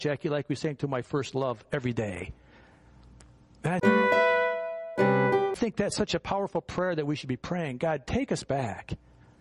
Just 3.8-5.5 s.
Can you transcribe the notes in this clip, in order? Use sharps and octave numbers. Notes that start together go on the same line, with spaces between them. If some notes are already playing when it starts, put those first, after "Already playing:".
G3 A3 B4 F5
E5
C3 G3 C#4 B4
G4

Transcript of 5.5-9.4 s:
think that's such a powerful prayer that we should be praying. God, take us back.